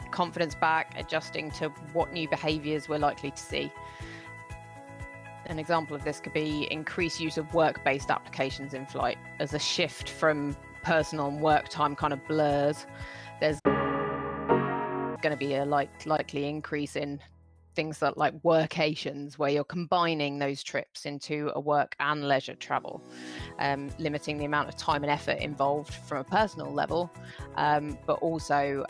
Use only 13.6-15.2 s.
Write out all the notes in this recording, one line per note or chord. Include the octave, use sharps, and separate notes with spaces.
D#2 C#3 G#3 C#4
C#3 F#3 A#3 D#4 A#4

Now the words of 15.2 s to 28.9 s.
going to be a like likely increase in things that like workations where you're combining those trips into a work and leisure travel um, limiting the amount of time and effort involved from a personal level um, but also